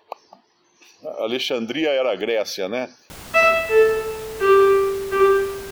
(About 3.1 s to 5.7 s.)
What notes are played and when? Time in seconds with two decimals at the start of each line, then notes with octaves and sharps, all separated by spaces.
3.34 E5
3.69 A4
4.40 G4
5.12 G4